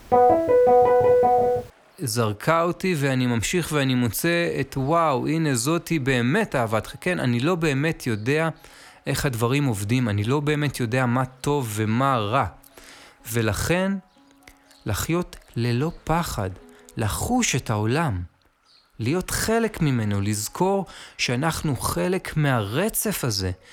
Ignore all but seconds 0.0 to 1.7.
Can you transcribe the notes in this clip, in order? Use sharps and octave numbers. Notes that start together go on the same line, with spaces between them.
B3
E4
B4
B3
B4
B4
B3
B3